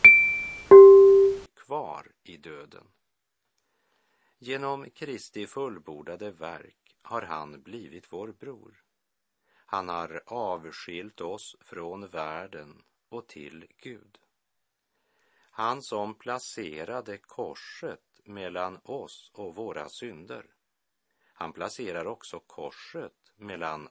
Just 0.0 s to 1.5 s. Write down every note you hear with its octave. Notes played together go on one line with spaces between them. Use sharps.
D7
G4